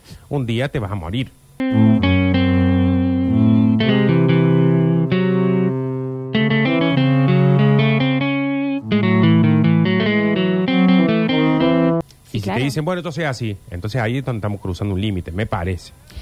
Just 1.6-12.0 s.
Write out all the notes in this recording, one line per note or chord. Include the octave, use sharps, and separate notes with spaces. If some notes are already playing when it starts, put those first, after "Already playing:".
Already playing: C4
A2
F#2 C#4
C4
A2
A3
C3 G#3
E3
E3
C3 F#3
C#3 A3
A3
E3 C4
C#4
C#3 C4
F#3
G#3
A3
C4
C#4
A2
G#3
F#3
E3
D#3
E3
F#3
A3
E3 G#3
F#3
F#3 C4
C4
E3
A3
D#3 C4
E3 C4